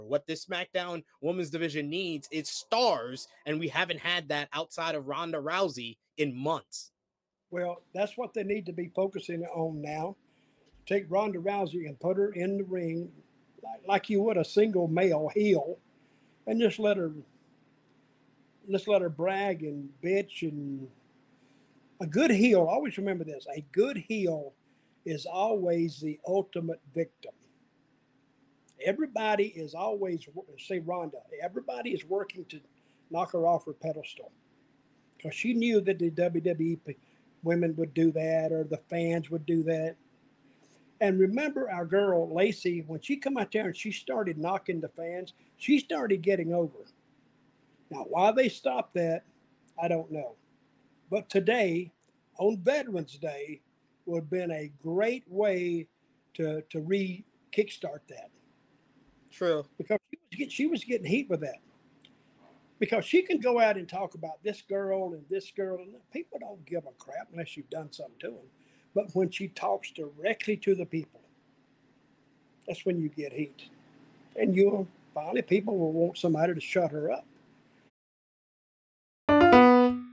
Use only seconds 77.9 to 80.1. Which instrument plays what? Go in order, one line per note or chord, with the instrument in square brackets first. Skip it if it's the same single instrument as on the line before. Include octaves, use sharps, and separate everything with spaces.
[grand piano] D4
F4
B3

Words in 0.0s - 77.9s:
What this smackdown women's division needs is stars and we haven't had that outside of ronda rousey in months. Well that's what they need to be focusing on now. Take ronda rousey and put her in the ring like, like you would a single male heel and just let her just let her brag and bitch and a good heel, always remember this a good heel is always the ultimate victim. Everybody is always, say Ronda, everybody is working to knock her off her pedestal because she knew that the WWE women would do that or the fans would do that. And remember our girl Lacey, when she come out there and she started knocking the fans, she started getting over. Now, why they stopped that, I don't know. But today, on Veterans Day, would have been a great way to to re kickstart that. True. Because she was, get, she was getting heat with that. Because she can go out and talk about this girl and this girl, and people don't give a crap unless you've done something to them. But when she talks directly to the people, that's when you get heat. And you'll finally people will want somebody to shut her up.